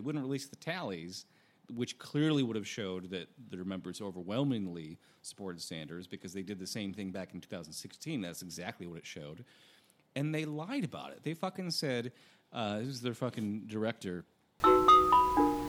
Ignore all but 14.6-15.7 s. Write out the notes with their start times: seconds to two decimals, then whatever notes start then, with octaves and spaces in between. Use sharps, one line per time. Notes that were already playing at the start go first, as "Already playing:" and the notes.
14.64 D#4 F#4 B4 E6
14.88 D#6
15.12 B5
15.37 D4 F4 A#4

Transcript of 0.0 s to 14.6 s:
wouldn't release the tallies which clearly would have showed that their members overwhelmingly supported Sanders because they did the same thing back in 2016. That's exactly what it showed, and they lied about it. They fucking said, uh, "This is their fucking director."